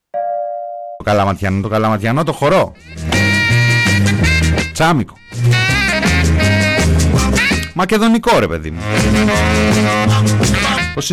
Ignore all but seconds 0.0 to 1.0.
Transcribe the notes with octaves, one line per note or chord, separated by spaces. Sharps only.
D5 F5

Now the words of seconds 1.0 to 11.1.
καλαματιανό, το καλαματιανό το χορό. Τσάμικο. Μακεδονικό ρε παιδί μου. Πως